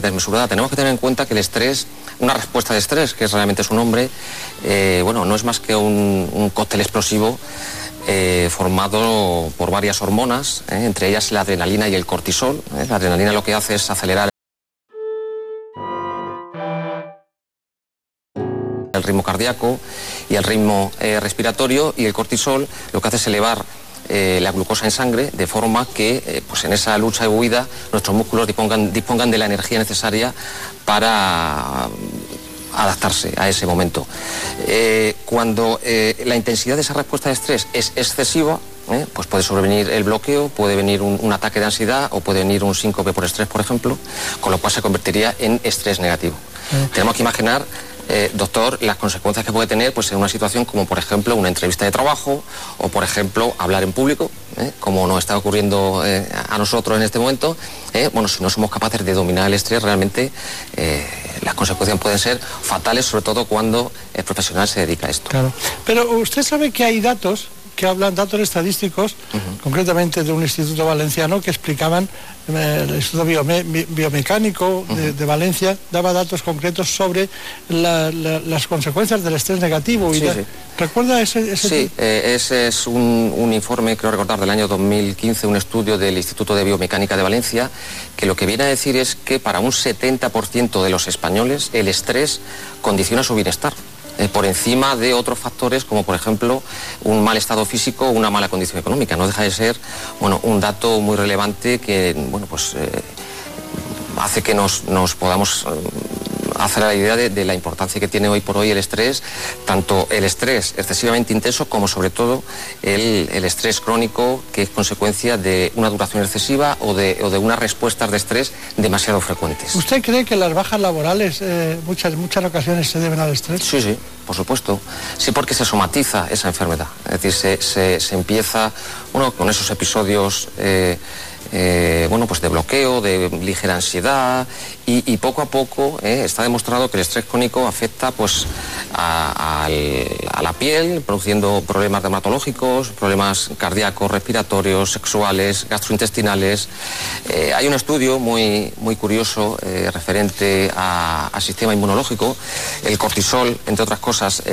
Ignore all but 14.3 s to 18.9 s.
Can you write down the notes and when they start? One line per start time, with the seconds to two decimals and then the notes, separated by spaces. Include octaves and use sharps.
14.94 A4
15.76 G1 F3 B5
16.54 E3 D5 G5
18.36 E2 A2 C#3 E4 F#4